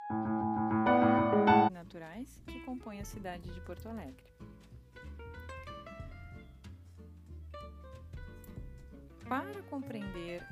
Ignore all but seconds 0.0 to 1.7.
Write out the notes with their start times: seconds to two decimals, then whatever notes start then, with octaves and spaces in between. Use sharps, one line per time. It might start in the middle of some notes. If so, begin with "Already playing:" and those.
Already playing: G#5
0.10 A2
0.25 A2
0.41 A2
0.56 A2
0.71 A2
0.86 B3 D5 F#5
1.02 A2
1.18 A2
1.32 G#3
1.47 A2 F#5 A5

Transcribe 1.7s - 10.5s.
naturais que compõem a cidade de Porto Alegre. Para compreender